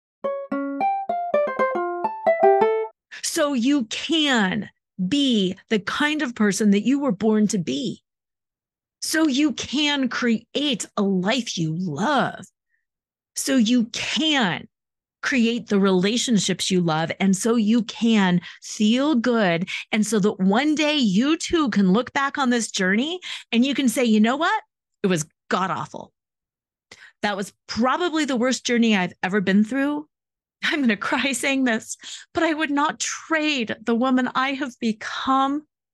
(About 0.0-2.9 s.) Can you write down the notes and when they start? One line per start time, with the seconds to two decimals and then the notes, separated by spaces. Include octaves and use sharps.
0.24 C#5
0.52 C#4
0.81 G5
1.09 F5
1.34 D5
1.47 C5
1.59 C5
1.75 F4
2.04 A5
2.26 E5
2.43 G4
2.61 A4